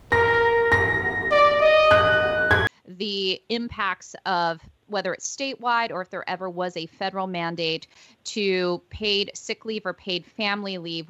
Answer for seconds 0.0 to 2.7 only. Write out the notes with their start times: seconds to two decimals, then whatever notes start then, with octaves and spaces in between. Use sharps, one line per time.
0.12 A#4 A#6
0.72 A#6
1.31 D5
1.61 D#5
1.91 F#6
2.51 G#6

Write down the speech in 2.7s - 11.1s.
the impacts of whether it's statewide or if there ever was a federal mandate to paid sick leave or paid family leave.